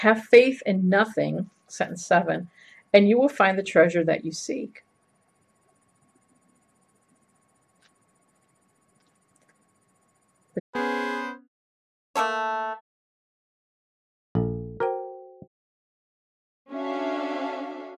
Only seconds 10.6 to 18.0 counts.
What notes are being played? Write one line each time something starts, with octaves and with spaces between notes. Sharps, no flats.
B3 C#4 G#4 B4 C5
A3 A#3 A4 C#5
A#1 A4
F#4 A#4 C5 G5
C#4 D4 F#4 A4 E5 F5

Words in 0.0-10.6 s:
Have faith in nothing, sentence 7, and you will find the treasure that you seek. The